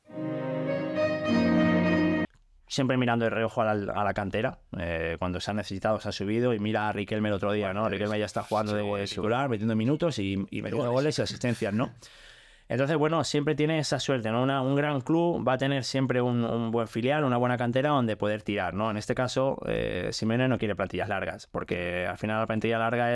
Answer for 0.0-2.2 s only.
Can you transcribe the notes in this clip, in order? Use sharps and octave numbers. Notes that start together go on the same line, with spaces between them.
C3 D#3 F#3 C4 D#4
C#5
D#5
F#2 F3 A#3 D#4 D#5
D#5
D#5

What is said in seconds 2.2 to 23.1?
Siempre mirando de reojo a la, a la cantera. eh, cuando se ha necesitado, se ha subido. Y mira a Riquelme el otro día, ¿no? Riquelme ya está jugando de titular, metiendo minutos y, y metiendo goles y asistencias, ¿no? Entonces, bueno, siempre tiene esa suerte, ¿no? Una- un gran club va a tener siempre un, un buen filial, una buena cantera donde poder tirar, ¿no? En este caso, eh, Simeone no quiere plantillas largas, porque al final la plantilla larga